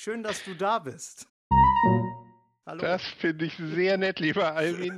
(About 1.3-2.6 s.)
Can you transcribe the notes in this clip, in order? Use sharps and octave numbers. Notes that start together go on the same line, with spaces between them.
C2 A#5
B5
A#5
A#2 F#3 A#3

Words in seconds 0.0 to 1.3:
Schön, dass du da bist.